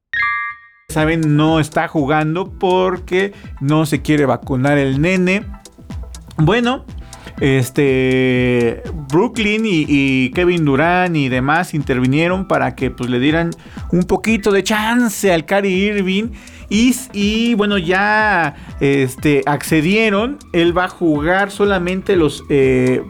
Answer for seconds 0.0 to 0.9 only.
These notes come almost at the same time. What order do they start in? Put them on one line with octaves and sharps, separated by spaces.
A#6 G#6 C7 D6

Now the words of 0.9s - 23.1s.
saben, no está jugando porque no se quiere vacunar el nene. Bueno, este Brooklyn y, Kevin Durant y demás intervinieron para que pues le dieran un poquito de chance al Kyrie Irving y, y, bueno ya este accedieron. Él va a jugar solamente los eh,